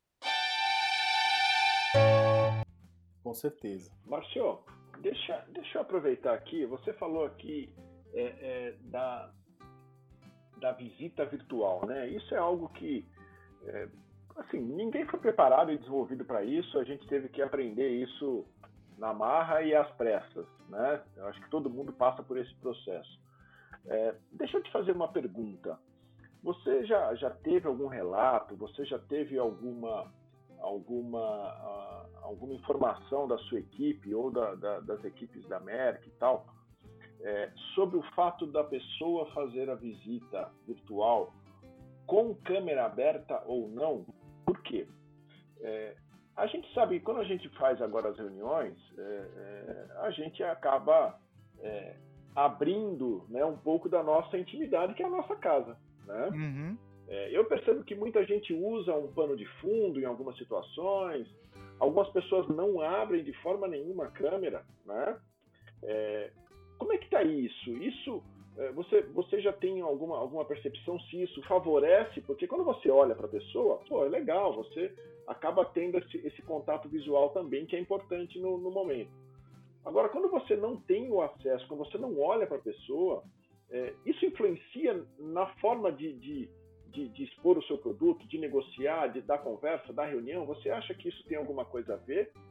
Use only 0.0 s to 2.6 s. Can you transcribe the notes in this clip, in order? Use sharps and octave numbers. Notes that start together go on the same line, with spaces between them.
F#5 G5 A5
A2 A3 C#4 C#5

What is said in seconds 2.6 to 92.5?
Com certeza. Marcio, deixa, deixa eu aproveitar aqui. Você falou aqui é, é, da, da visita virtual, né? Isso é algo que, é, assim, ninguém foi preparado e desenvolvido para isso. A gente teve que aprender isso na marra e às pressas, né? Eu acho que todo mundo passa por esse processo. É, deixa eu te fazer uma pergunta. Você já, já teve algum relato? Você já teve alguma alguma alguma informação da sua equipe ou da, da, das equipes da Merck e tal é, sobre o fato da pessoa fazer a visita virtual com câmera aberta ou não? Por quê? É, a gente sabe que quando a gente faz agora as reuniões, é, é a gente acaba é, abrindo né, um pouco da nossa intimidade, que é a nossa casa. Né? Uhum. É, eu percebo que muita gente usa um pano de fundo em algumas situações, algumas pessoas não abrem de forma nenhuma a câmera. Né? É, como é que está isso? Isso você, você já tem alguma, alguma percepção se isso favorece? Porque quando você olha para a pessoa, pô, é legal, você acaba tendo esse, esse contato visual também, que é importante no, no momento. Agora, quando você não tem o acesso, quando você não olha para a pessoa, é, isso influencia na forma de, de, de, de, expor o seu produto, de negociar, de dar conversa, dar reunião? Você acha que isso tem alguma coisa a ver